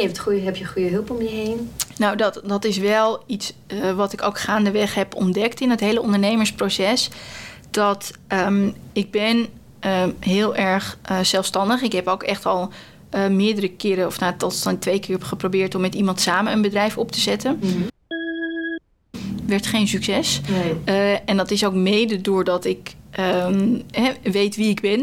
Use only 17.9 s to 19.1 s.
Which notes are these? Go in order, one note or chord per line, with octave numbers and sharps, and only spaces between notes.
E4 G#6